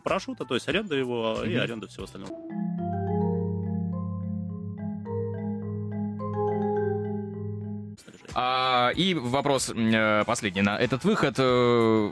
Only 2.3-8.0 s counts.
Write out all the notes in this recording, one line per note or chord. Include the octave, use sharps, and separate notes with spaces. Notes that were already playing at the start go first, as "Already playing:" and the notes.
Already playing: E4 E5
F3 G#3
G2 F4 F5
G4 G5
F3 G#3 G#4 G#5
A#4 A#5
G2
F3 G#3
G2 C5 C6
F3 G#3
G#2
E3 G#3
G#2 A#4 A#5
E3 G#3
G#2
E3 G#3
G#2 C5 C6
G#4 G#5
E3 G#3 G4 G5
G#4 G#5
G#2 G4 G5
E3 G#3
G#2
E3 G#3